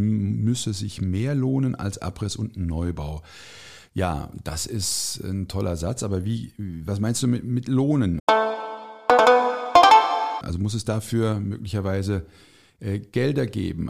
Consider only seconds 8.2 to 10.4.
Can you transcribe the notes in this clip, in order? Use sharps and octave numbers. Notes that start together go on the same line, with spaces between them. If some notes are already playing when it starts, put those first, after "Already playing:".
A3
B3
A3
B3
F4
G4
A4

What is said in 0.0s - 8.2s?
müsse sich mehr lohnen als Abriss und Neubau. Ja, das ist ein toller Satz, aber wie, was meinst du mit, mit Lohnen?